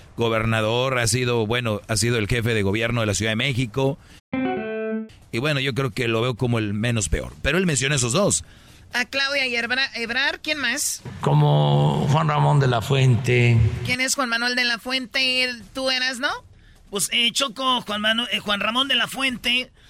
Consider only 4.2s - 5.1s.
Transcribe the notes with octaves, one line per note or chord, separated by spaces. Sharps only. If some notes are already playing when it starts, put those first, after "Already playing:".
C4
F#4
A3